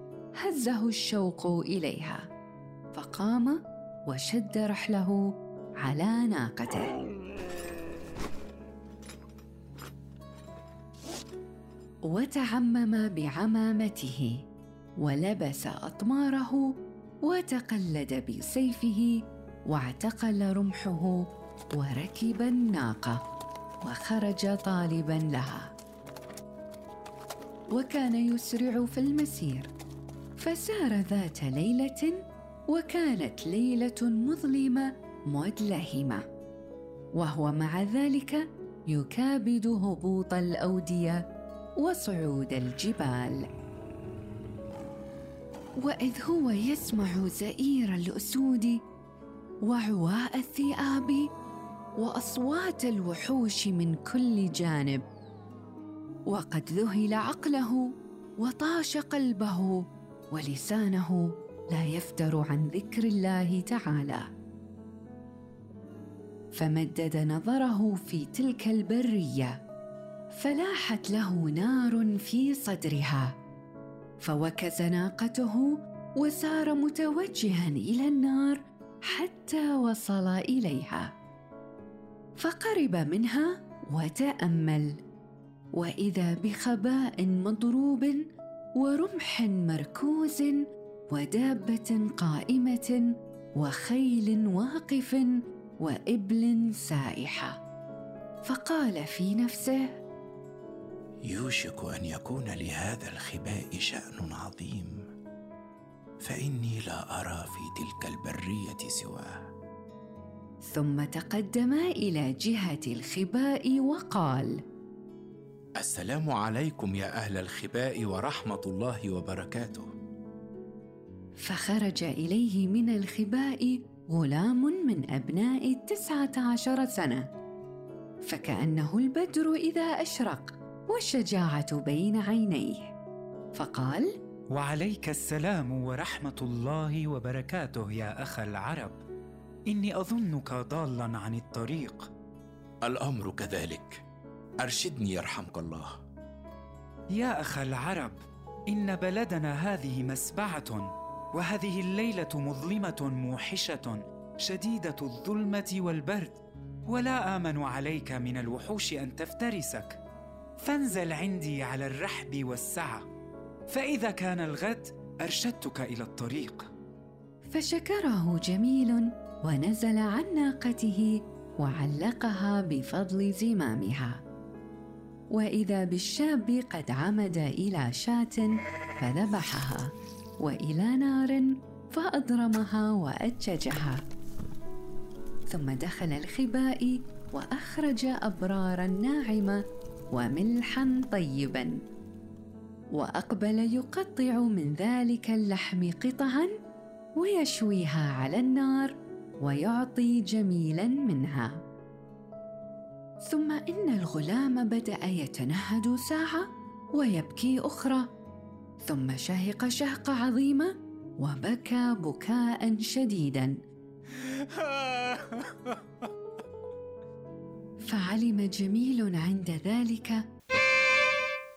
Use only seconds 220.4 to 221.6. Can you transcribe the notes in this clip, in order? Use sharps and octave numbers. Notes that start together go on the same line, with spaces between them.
C5 D5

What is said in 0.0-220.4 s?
هزه الشوق إليها. فقام وشد رحله على ناقته. وتعمم بعمامته ولبس أطماره وتقلد بسيفه واعتقل رمحه وركب الناقه وخرج طالبا لها. وكان يسرع في المسير فسار ذات ليلة وكانت ليلة مظلمة مدلهمة وهو مع ذلك يكابد هبوط الأودية وصعود الجبال. وإذ هو يسمع زئير الأسود وعواء الذئاب وأصوات الوحوش من كل جانب. وقد ذهل عقله وطاش قلبه ولسانه لا يفتر عن ذكر الله تعالى. فمدد نظره في تلك البرية فلاحت له نار في صدرها. فوكز ناقته وسار متوجها إلى النار حتى وصل إليها. فقرب منها وتأمل. وإذا بخباء مضروب ورمح مركوز ودابة قائمة وخيل واقف وإبل سائحة. فقال في نفسه يوشك أن يكون لهذا الخباء شأن عظيم فإني لا أرى في تلك البرية سواه. ثم تقدم إلى جهة الخباء وقال السلام عليكم يا أهل الخباء ورحمة الله وبركاته. فخرج إليه من الخباء غلام من أبناء التسعة عشر سنة فكأنه البدر إذا أشرق. والشجاعة بين عينيه. فقال وعليك السلام ورحمة الله وبركاته يا اخا العرب. إني أظنك ضالا عن الطريق. الأمر كذلك. أرشدني يرحمك الله. يا اخا العرب إن بلدنا هذه مسبعة وهذه الليلة مظلمة موحشة شديدة الظلمة والبرد ولا آمن عليك من الوحوش أن تفترسك. فانزل عندي على الرحب والسعة. فإذا كان الغد أرشدتك إلى الطريق. فشكره جميل ونزل عن ناقته وعلقها بفضل زمامها. وإذا بالشاب قد عمد إلى شاة فذبحها وإلى نار فأضرمها وأججها. ثم دخل الخباء وأخرج ابرارا ناعمه وملحا طيبا. وأقبل يقطع من ذلك اللحم قطعا ويشويها على النار ويعطي جميلا منها. ثم إن الغلام بدأ يتنهد ساعة ويبكي أخرى. ثم شهق شهقه عظيمة وبكى بكاء شديدا. فعلم جميل عند ذلك